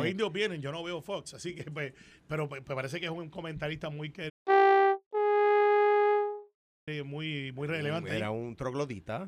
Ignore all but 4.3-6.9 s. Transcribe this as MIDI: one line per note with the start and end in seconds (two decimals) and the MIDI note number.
4.48 4.92 67
5.15 6.46 68